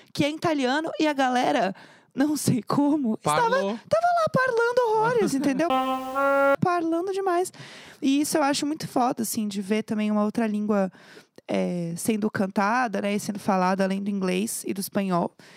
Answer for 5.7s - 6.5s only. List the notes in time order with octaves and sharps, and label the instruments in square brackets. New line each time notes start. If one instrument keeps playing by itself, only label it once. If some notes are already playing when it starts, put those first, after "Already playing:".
Already playing: [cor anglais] C4
C#4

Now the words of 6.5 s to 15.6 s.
Parlando demais. E isso eu acho muito foda, assim, de ver também uma outra língua é, sendo cantada, né? E sendo falada além do inglês e do espanhol.